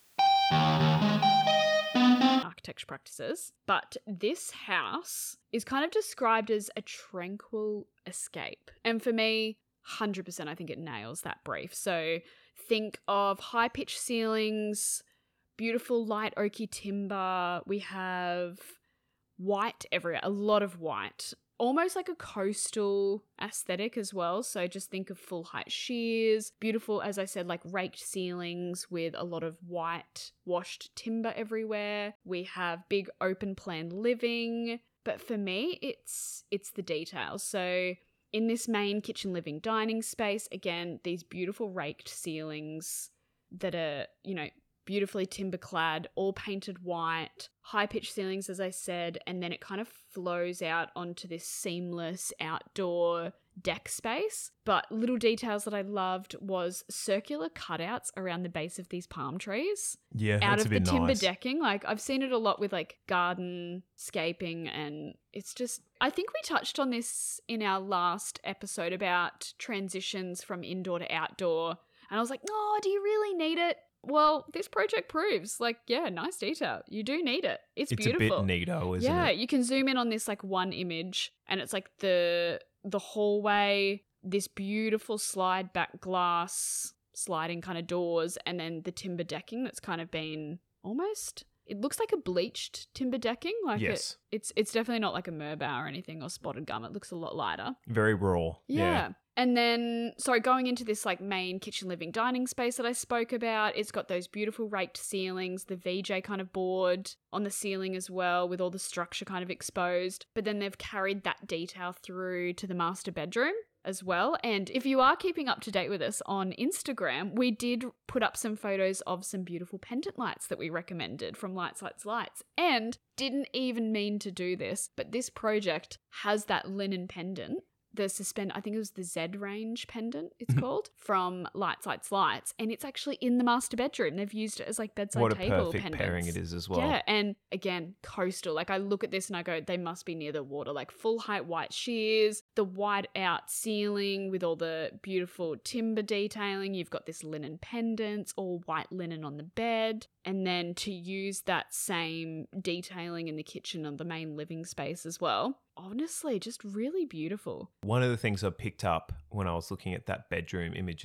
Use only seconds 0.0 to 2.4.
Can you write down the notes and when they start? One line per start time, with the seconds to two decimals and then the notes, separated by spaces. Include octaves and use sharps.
0.19 G5
0.51 D#2
0.80 D#2
1.02 G#3
1.22 G5
1.47 D#5
1.95 B3
2.21 C4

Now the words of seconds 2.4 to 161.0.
architecture practices. But this house is kind of described as a tranquil escape. And for me, 100%, I think it nails that brief. So, think of high pitched ceilings, beautiful light oaky timber. We have white everywhere, a lot of white. Almost like a coastal aesthetic as well. So just think of full height shears, beautiful, as I said, like raked ceilings with a lot of white washed timber everywhere. We have big open plan living. But for me, it's it's the details. So in this main kitchen living dining space, again, these beautiful raked ceilings that are, you know, beautifully timber clad, all painted white, high pitched ceilings, as I said, and then it kind of flows out onto this seamless outdoor deck space. But little details that I loved was circular cutouts around the base of these palm trees Yeah, out of a the timber nice. decking. Like I've seen it a lot with like garden scaping and it's just I think we touched on this in our last episode about transitions from indoor to outdoor. And I was like, "No, do you really need it?" Well, this project proves like, yeah, nice detail. You do need it. It's, It's beautiful. It's a bit neato, isn't yeah, it? you can zoom in on this like one image and it's like the the hallway, this beautiful slide back glass sliding kind of doors and then the timber decking that's kind of been almost it looks like a bleached timber decking like Yes. it, it's it's definitely not like a merbau or anything or spotted gum it looks a lot lighter Very raw. yeah. And then, sorry, going into this like main kitchen living dining space that I spoke about, it's got those beautiful raked ceilings, the VJ kind of board on the ceiling as well, with all the structure kind of exposed. But then they've carried that detail through to the master bedroom as well. And if you are keeping up to date with us on Instagram, we did put up some photos of some beautiful pendant lights that we recommended from Lights Lights Lights. And didn't even mean to do this, but this project has that linen pendant the suspend I think it was the Z range pendant it's Mm-hmm. called from Lights Lights Lights and it's actually in the master bedroom. They've used it as like bedside What a table perfect pendants. pairing it is as well. Yeah, and again, coastal. Like I look at this and I go, they must be near the water. Like full height white shears, the white out ceiling with all the beautiful timber detailing. You've got this linen pendants, all white linen on the bed. And then to use that same detailing in the kitchen and the main living space as well. Honestly, just really beautiful. One of the things I picked up when I was looking at that bedroom image